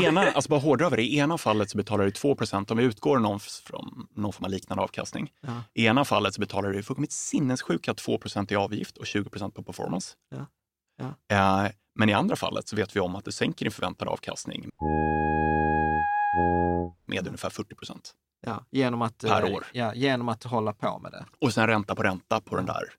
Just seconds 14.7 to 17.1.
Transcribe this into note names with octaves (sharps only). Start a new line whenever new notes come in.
D#2 G#5
F2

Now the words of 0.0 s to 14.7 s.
ena, alltså bara hårdra över det, i ena fallet så betalar du 2% om vi utgår någon, från någon form av liknande avkastning. Ja. I ena fallet så betalar du fullkomligt sinnessjuka 2% i avgift och 20% på performance. Ja. Eh, men i andra fallet så vet vi om att du sänker din förväntade avkastning